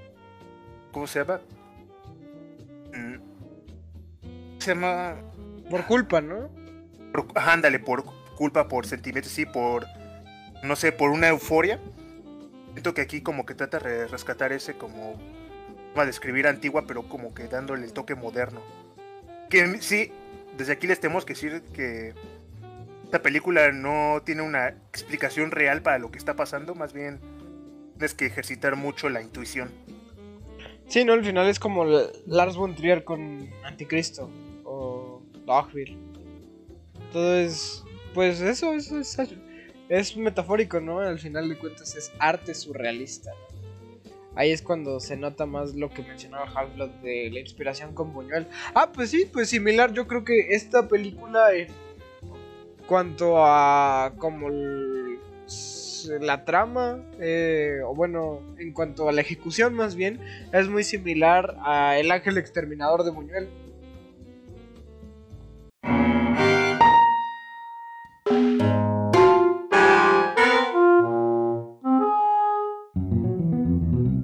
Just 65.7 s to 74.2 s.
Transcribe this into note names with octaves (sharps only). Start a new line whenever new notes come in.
E2 A#2 C#3
G#2 D#3 B3 G4 F5 F#6
A#5
B3 G#4
G#2
F4 F#4 A5
G#2 F3 G3 G4 G#5
B3 C4 A#4
F4
A#2
C4
G#4
F#2
A#2
F#3
E3
B3
F2
E2
B2
C2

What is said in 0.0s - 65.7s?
¿cómo se llama? Mm, Se llama Por culpa, ¿no? por- ándale, por culpa, por sentimientos, sí, por no sé, por una euforia. Siento que aquí como que trata de rescatar ese como forma de escribir antigua, pero como que dándole el toque moderno. Que sí, desde aquí les tenemos que decir que esta película no tiene una explicación real para lo que está pasando, más bien tienes que ejercitar mucho la intuición. Sí, no, al final es como Lars von Trier con Anticristo o Dogville. Todo es, pues eso, eso es, es metafórico, ¿no? Al final de cuentas es arte surrealista. Ahí es cuando se nota más lo que mencionaba Half-Blood de la inspiración con Buñuel. Ah, pues sí, pues similar. Yo creo que esta película, en cuanto a como la trama, eh, o bueno, en cuanto a la ejecución más bien, es muy similar a El Ángel Exterminador de Buñuel.